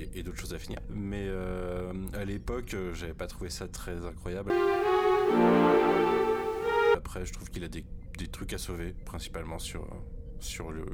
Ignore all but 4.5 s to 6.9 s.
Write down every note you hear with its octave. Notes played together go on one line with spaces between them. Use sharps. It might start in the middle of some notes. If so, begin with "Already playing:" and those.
Already playing: F4 G4
F#4 G#4
F3 A#3 D4 G4 A4
G#4 A#4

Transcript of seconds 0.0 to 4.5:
et- et d'autres choses à finir. Mais euh, à l'époque euh, j'avais pas trouvé ça très incroyable.